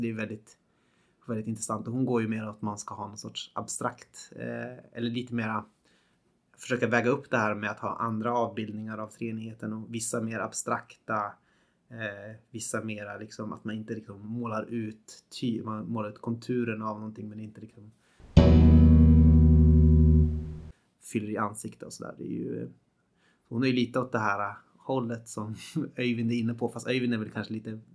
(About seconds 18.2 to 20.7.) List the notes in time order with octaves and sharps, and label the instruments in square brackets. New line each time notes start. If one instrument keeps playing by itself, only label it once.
[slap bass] D#2 B2 F#3